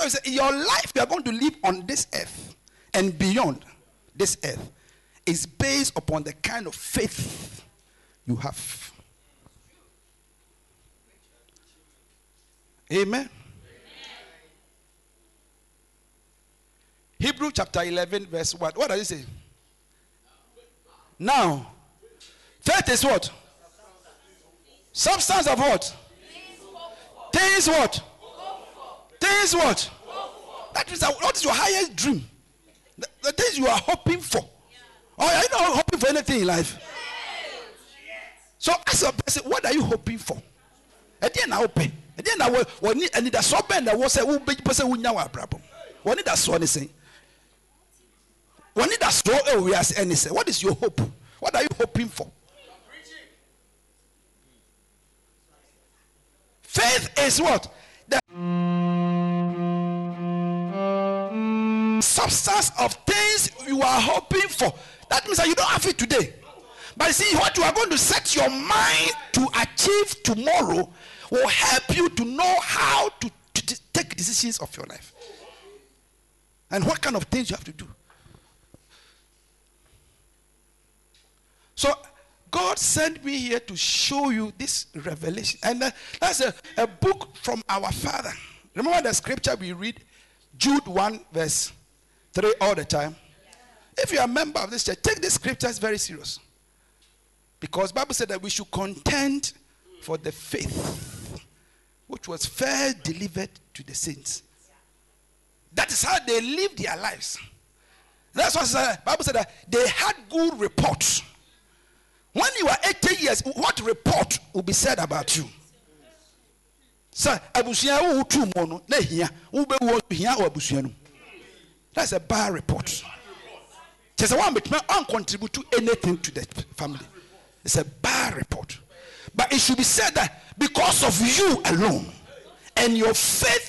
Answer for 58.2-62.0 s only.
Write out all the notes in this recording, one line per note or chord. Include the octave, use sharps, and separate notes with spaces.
F3
F3
F3
G3
A3